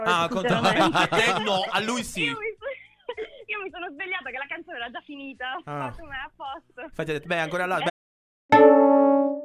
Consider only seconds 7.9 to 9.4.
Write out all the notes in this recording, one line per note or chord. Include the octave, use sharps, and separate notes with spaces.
C#4 D4 A4